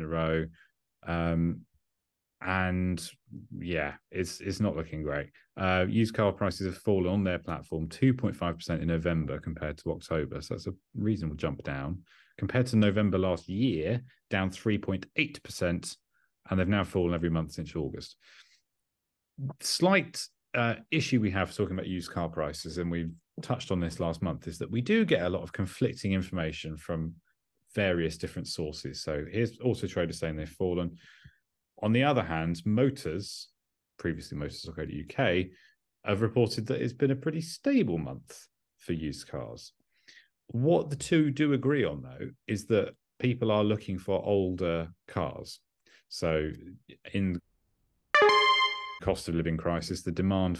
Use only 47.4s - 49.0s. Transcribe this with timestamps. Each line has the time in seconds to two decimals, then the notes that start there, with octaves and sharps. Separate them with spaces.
48.14 D5
48.22 G#4
48.29 C6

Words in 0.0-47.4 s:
in a row. Um, and yeah, it's it's not looking great. Uh, used car prices have fallen on their platform 2.5% in November compared to October. So that's a reasonable jump down. Compared to November last year, down 3.8%, and they've now fallen every month since August. Slight uh, issue we have talking about used car prices, and we've touched on this last month, is that we do get a lot of conflicting information from various different sources. So here's Auto Trader saying they've fallen. On the other hand, Motors, previously Motors.co.uk, have reported that it's been a pretty stable month for used cars. What the two do agree on, though, is that people are looking for older cars. So, in the